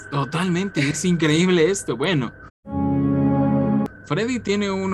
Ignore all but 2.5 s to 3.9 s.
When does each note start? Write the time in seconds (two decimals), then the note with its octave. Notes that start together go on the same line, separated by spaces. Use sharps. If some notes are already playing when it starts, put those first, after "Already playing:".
2.67 F2 C#3 G#3 C#4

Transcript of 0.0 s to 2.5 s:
totalmente es increíble esto. Bueno,